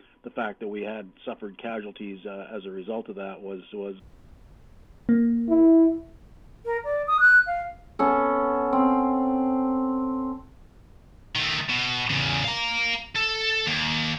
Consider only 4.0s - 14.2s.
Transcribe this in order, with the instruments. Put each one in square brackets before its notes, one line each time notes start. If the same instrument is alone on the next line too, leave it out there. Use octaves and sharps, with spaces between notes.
[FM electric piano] A#3
[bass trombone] E4
[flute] A#4
D5
D#6
F#6
F5
[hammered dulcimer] B3 C#4 A4
C4
[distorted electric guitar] D#3 A3
B2
E2 C#3
F5 A#5
A4
D#2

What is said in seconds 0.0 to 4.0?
the fact that we had suffered casualties uh, as a result of that was was